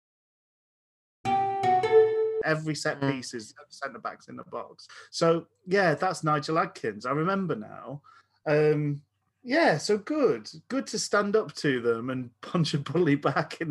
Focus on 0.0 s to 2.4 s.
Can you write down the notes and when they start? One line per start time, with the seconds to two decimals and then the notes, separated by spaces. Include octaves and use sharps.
1.25 G4
1.63 F#4
1.83 A4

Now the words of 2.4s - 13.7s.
Every set Mm. piece is centre backs in the box. So yeah, that's Nigel Adkins. I remember now. Um, yeah, so good, good to stand up to them and punch a bully back in